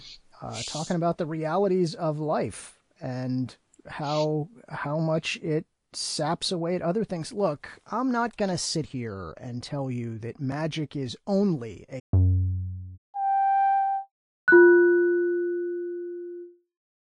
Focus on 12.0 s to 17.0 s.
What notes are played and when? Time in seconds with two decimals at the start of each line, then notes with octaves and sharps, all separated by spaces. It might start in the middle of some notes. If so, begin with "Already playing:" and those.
12.13 F#2
13.17 G5
14.48 F4 F#6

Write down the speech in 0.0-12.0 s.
uh, talking about the realities of life and how, how much it saps away at other things. Look, I'm not going to sit here and tell you that magic is only a